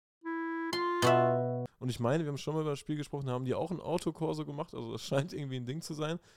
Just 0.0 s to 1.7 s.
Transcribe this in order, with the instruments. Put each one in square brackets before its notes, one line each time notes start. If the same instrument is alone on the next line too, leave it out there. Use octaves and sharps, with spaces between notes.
[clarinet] E4
[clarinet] F4 [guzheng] C6
[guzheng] B2 F#4 E5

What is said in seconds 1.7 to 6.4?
Und ich meine, wir haben schon mal über das Spiel gesprochen, haben die auch ein Autokorso gemacht. Also das scheint irgendwie ein Ding zu sein.